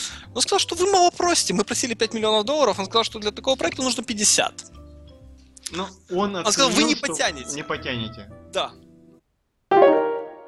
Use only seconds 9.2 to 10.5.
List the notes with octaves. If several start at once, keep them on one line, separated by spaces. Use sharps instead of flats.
G4
F4
C#5
D#4
A#4